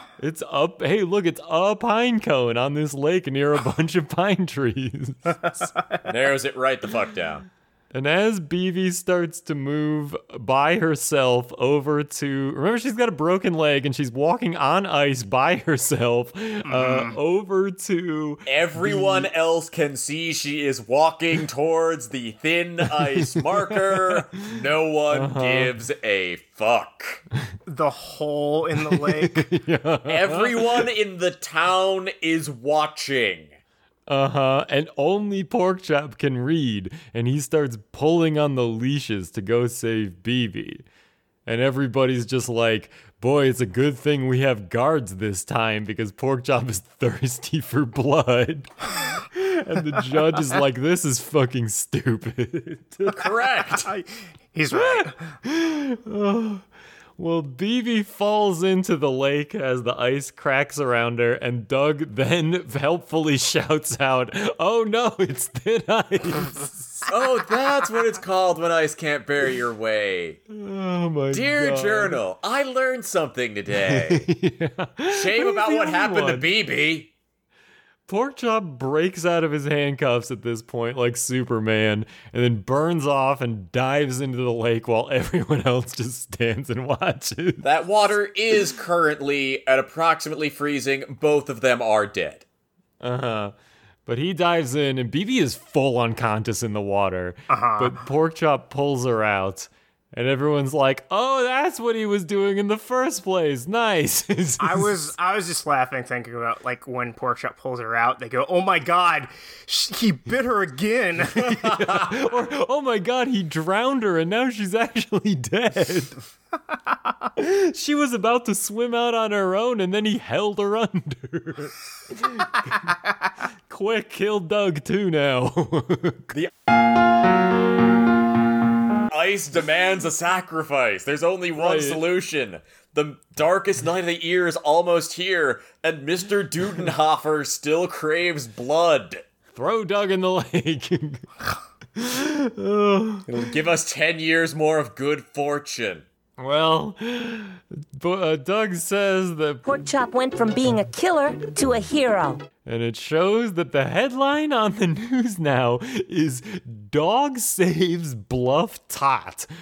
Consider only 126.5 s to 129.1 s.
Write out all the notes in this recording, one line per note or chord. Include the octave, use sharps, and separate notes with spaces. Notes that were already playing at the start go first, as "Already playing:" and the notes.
A#2 F5 G#5
F4
F#3
A#3
A#2
F4
A#2
A#2
G#3